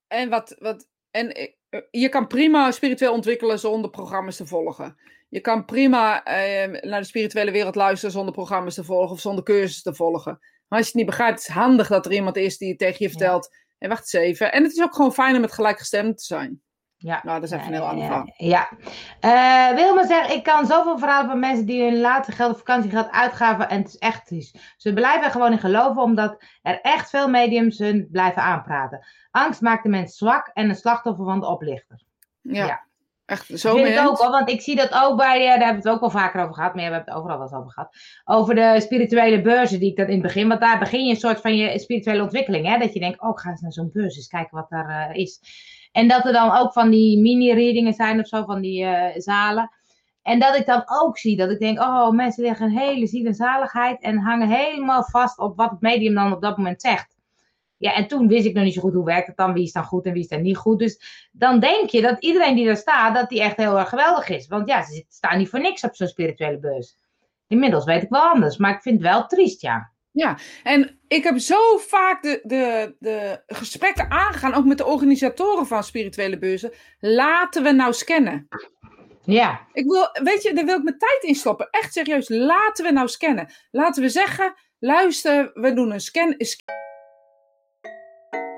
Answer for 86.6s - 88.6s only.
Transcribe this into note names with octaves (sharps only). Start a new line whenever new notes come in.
C#5 E5 G#5
G4 E5 F5
C#4 E4 G4 A#4 E5 F#5